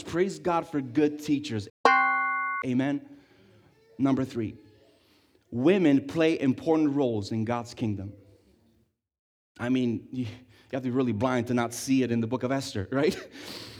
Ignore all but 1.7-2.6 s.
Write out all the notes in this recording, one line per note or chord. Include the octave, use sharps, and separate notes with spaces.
C4 C#6 F#6 C7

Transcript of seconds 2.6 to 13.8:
Amen. Number three, women play important roles in God's kingdom. I mean, you have to be really blind to not see it in the book of Esther, right?